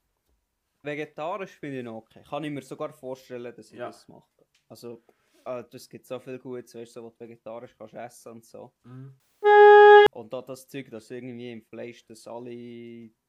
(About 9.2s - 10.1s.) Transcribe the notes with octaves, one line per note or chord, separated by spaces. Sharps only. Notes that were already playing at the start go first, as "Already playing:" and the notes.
G#4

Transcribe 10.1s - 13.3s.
Und da das Zeug, dass du irgendwie im Fleisch das alle,